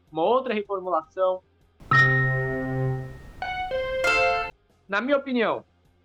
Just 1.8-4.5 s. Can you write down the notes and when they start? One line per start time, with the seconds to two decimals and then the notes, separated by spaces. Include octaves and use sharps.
1.91 C3 E6 A#6
3.42 F#5
3.71 C5
4.04 A4 F5